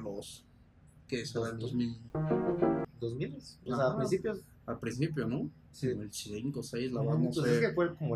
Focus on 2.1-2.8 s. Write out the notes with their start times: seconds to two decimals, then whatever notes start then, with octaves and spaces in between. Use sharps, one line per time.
2.15 D#3
2.30 F#3 A#3
2.47 F3
2.62 A#3 C#4 E4 G4